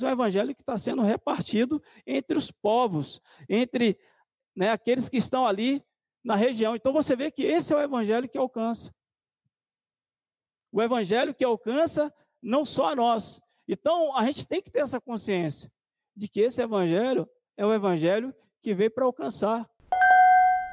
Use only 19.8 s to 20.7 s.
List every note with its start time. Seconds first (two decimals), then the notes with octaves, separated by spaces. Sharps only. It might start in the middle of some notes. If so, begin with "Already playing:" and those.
19.92 F#5
20.01 G6
20.11 F#5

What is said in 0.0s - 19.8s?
um evangelho que está sendo repartido entre os povos, entre né, aqueles que estão ali na região. Então você vê que esse é o evangelho que alcança. O evangelho que alcança não só a nós. Então a gente tem que ter essa consciência de que esse evangelho é o evangelho que veio para alcançar